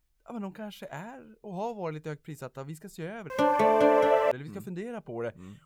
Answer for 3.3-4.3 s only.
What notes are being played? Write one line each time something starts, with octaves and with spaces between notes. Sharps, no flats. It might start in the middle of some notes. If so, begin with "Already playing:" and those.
Already playing: C5
D4 D5
A3
D4 E5
D4